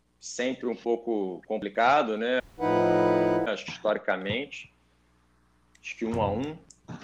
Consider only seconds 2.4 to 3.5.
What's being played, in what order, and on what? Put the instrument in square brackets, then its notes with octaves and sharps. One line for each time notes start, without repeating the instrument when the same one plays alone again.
[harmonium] A2 F3 D#4 E4 B4 F#5